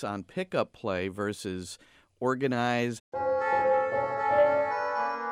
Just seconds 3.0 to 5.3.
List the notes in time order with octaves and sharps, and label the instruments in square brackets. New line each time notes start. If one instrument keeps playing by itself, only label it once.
[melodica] C#4 [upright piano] C5
[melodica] A4
[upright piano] C5
[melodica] A4
[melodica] C#4 [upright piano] C#5
[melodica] A4
[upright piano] D5
[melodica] C#4
B4
A#3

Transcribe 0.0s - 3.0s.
on pickup play versus organized,